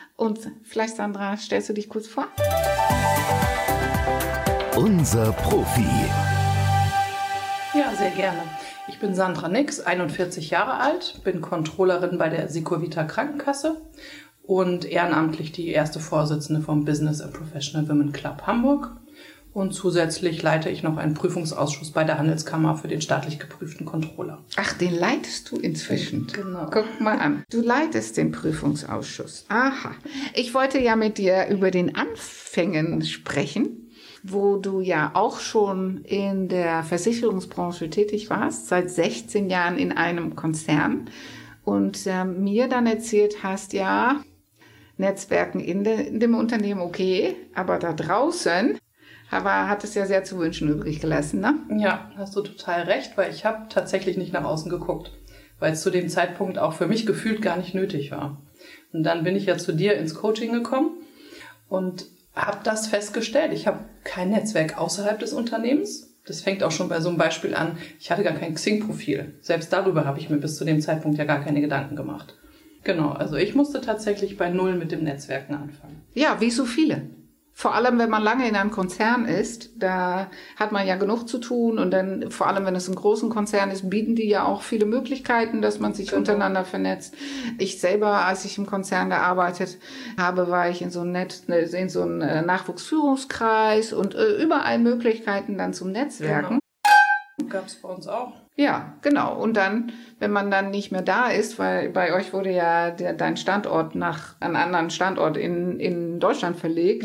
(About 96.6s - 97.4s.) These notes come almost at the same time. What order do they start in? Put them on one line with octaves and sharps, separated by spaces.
G#5 G6 G5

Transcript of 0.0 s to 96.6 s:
Und vielleicht, Sandra, stellst du dich kurz vor? Unser Profi. Ja, sehr gerne. Ich bin Sandra Nix, 41 Jahre alt, bin Controllerin bei der Sicovita Krankenkasse und ehrenamtlich die erste Vorsitzende vom Business and Professional Women Club Hamburg. Und zusätzlich leite ich noch einen Prüfungsausschuss bei der Handelskammer für den staatlich geprüften Controller. Ach, den leitest du inzwischen. Genau. Guck mal an. Du leitest den Prüfungsausschuss. Aha. Ich wollte ja mit dir über den Anfängen sprechen wo du ja auch schon in der Versicherungsbranche tätig warst, seit 16 Jahren in einem Konzern und äh, mir dann erzählt hast, ja, Netzwerken in, de, in dem Unternehmen okay, aber da draußen aber hat es ja sehr zu wünschen übrig gelassen, ne? Ja, hast du total recht, weil ich habe tatsächlich nicht nach außen geguckt, weil es zu dem Zeitpunkt auch für mich gefühlt gar nicht nötig war. Und dann bin ich ja zu dir ins Coaching gekommen und habe das festgestellt. Ich habe kein Netzwerk außerhalb des Unternehmens. Das fängt auch schon bei so einem Beispiel an. Ich hatte gar kein Xing-Profil. Selbst darüber habe ich mir bis zu dem Zeitpunkt ja gar keine Gedanken gemacht. Genau, also ich musste tatsächlich bei Null mit dem Netzwerken anfangen. Ja, wie so viele. Vor allem, wenn man lange in einem Konzern ist, da hat man ja genug zu tun und dann, vor allem, wenn es ein großen Konzern ist, bieten die ja auch viele Möglichkeiten, dass man sich genau. untereinander vernetzt. Ich selber, als ich im Konzern gearbeitet habe, war ich in so einem, Net, in so einem äh, Nachwuchsführungskreis und äh, überall Möglichkeiten dann zum Netzwerken.